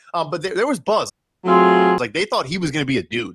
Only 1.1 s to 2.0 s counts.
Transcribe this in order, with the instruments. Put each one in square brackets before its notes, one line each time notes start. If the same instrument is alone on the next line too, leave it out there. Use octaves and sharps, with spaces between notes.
[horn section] F#3 A3 C4 F4 G#4